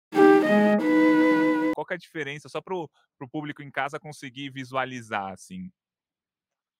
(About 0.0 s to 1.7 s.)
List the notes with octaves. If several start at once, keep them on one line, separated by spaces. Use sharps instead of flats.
D#4 G4
G#3 D#5
D#4 B4